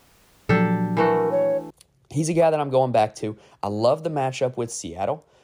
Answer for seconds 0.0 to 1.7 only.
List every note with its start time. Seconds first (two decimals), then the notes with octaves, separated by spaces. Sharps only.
0.49 A#2 F3 F#3 D4 G4 A4
0.97 E3 A3 F#4 A#4
1.31 C#5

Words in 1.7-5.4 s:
he's a guy that I'm going back to. I love the matchup with Seattle.